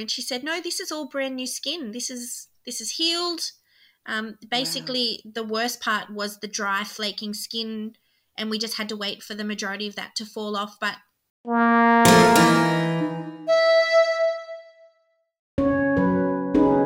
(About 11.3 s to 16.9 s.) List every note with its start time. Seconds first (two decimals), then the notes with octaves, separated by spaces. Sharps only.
11.48 A#3
12.05 F3 A3
12.35 E3 D#4
13.47 E5
15.58 C#4 C#5
15.97 F#3 B4
16.55 C#4 D#4 G#4 B4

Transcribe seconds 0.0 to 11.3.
And she said, No, this is all brand new skin. This is this is healed. Um, basically, the worst part was the dry, flaking skin, and we just had to wait for the majority of that to fall off. But